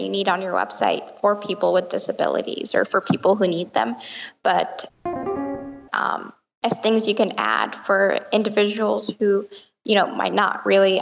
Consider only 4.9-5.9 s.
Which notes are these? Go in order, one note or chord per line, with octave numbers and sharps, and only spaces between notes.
F4
C4
G4
C#4